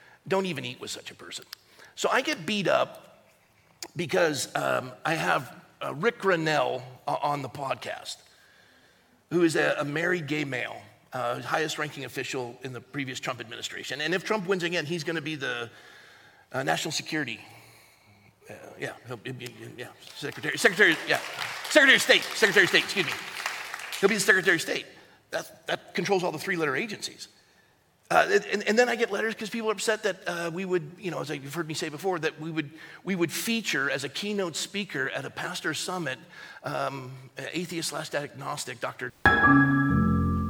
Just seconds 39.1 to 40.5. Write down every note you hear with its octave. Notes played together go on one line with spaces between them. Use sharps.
E6 G#6
C#3 D6
F1